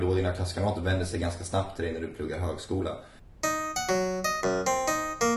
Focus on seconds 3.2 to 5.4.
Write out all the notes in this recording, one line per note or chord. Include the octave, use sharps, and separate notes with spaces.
D#4
F#5
F#3
D#5
F#2
C4
D#4
A#3